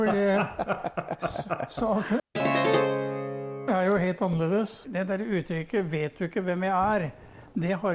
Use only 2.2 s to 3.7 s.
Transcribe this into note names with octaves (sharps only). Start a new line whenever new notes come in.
C#3 G#3 E5 G#5
C#5 E5
C5 D#5
A4 C#5
G#4 C5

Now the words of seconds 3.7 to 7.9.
er jo helt annerledes. Det der uttrykket 'vet du ikke hvem jeg er', det har